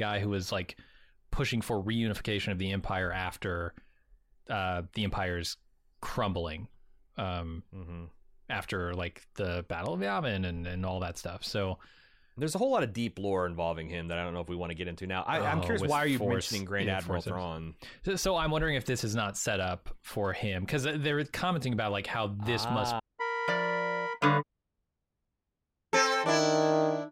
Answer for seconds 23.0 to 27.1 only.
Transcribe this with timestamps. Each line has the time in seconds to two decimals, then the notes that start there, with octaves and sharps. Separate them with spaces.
23.20 A#4 B5
23.48 F3 D5
24.22 D3 G3 B4 C#5 F5
25.93 C4 A4
26.26 D#3 D4 E4